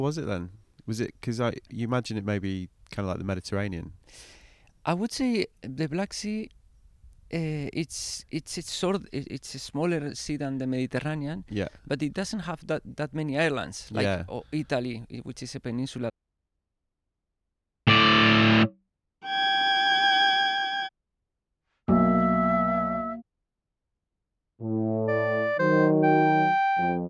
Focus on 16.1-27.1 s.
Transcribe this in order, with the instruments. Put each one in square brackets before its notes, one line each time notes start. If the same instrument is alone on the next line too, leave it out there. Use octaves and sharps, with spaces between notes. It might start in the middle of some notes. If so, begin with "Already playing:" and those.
[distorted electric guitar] A2 D5
[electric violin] G5 G#6
[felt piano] B1 [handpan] A#3 [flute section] E5 E6
[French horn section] A2
[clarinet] D5
[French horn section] D#3 F#3 [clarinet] C5
[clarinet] G5
[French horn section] F2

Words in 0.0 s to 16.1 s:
was it then? Was it because I you imagine it maybe kind of like the Mediterranean? I would say the Black Sea. Uh, it's it's it's sort it's a smaller sea than the Mediterranean, Yeah, but it doesn't have that, that many islands like Yeah. Italy, which is a peninsula